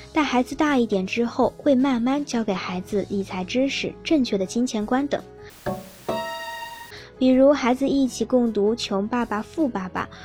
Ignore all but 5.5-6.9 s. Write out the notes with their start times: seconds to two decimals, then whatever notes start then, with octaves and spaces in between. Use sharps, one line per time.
5.66 D3 F#3 A3
6.09 D2 E5 A#5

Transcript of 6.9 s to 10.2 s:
比如孩子一起共读《穷爸爸富爸爸》，